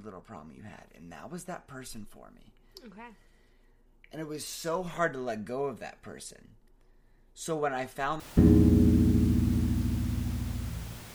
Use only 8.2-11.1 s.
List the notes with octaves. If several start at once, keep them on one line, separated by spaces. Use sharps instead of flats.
A#1 E2 G#2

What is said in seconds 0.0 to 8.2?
little problem you had, and that was that person for me. okay. And it was so hard to let go of that person. So when I found